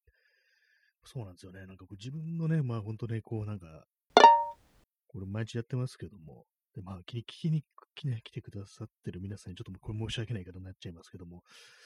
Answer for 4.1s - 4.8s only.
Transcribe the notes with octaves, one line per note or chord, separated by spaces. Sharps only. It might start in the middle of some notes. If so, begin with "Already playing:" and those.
D5 F5 A#5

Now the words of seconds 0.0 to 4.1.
そうなんですよね。なんかこう自分のね、まあ本当ね、こうなんか、